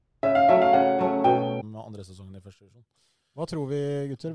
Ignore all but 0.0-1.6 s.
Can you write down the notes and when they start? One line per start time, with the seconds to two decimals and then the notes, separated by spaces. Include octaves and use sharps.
0.23 C#3 E5
0.35 F5
0.49 F#3 A3 C#4 E5
0.62 F5
0.73 C#3 F#5
0.99 F#3 A3 C#4
1.24 B2 G5